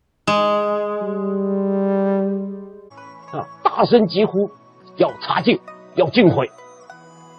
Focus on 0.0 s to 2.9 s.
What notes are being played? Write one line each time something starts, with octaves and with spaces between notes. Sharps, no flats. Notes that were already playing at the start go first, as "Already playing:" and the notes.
G#3
G3